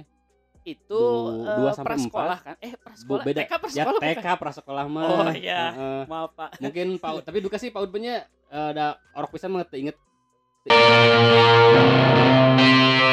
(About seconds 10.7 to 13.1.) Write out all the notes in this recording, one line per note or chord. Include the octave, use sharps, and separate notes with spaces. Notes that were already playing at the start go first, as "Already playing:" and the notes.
Already playing: A#3 A#4 D5
A#2
A#3
C3
C3
C4 G4 C5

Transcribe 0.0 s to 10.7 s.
ya? Itu eh, dua sampai prasekolah kan? Eh, prasekolah. beda. TK Ya prasekolah TK bukan? prasekolah mah. Oh, iya. Heeh. Maaf, Pak. Mungkin PAUD, tapi duka sih PAUD punya eh, ada orok pisan mah teu inget teu